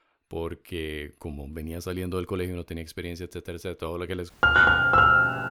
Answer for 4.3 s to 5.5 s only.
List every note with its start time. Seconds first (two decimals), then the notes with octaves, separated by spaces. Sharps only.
4.43 F6
4.56 F#6
4.67 F6
4.93 E6
4.98 F6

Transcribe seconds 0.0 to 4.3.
porque como venía saliendo del colegio, no tenía experiencia, etcétera, etcétera, todo lo que les